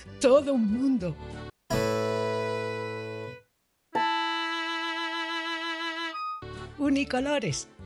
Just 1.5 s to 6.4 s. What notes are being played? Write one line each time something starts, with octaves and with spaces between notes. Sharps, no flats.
A2 E4 B4
E4 A5
D#6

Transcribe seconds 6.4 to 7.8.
Unicolores,